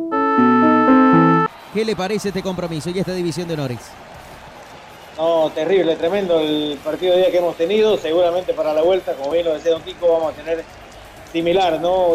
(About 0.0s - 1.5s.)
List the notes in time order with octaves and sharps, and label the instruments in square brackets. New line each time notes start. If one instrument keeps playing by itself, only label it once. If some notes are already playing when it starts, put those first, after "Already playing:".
Already playing: [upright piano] E4
[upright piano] C#4 [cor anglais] A4
[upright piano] B2
D#4
C4
E3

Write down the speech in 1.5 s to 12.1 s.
¿Qué le parece este compromiso y esta división de honores? No, terrible, tremendo el partido de día que hemos tenido. Seguramente para la vuelta, como bien lo decía Don Kiko, vamos a tener similar, ¿no?